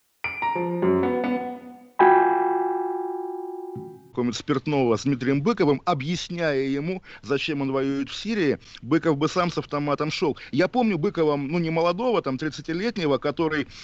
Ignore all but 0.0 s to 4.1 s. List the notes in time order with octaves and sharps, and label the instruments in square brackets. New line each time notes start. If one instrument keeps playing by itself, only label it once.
[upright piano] D7
A#5
F3
F#2
B3
B3
[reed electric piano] F4 F#4 G5 G#5 B5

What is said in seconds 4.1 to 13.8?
какого-нибудь спиртного с Дмитрием Быковым, объясняя ему, зачем он воюет в Сирии, Быков бы сам с автоматом шел. Я помню Быкова, ну не молодого, там 30-летнего, который